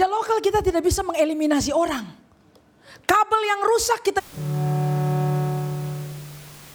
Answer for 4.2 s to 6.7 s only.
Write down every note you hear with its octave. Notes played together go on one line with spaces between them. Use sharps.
D3 F#3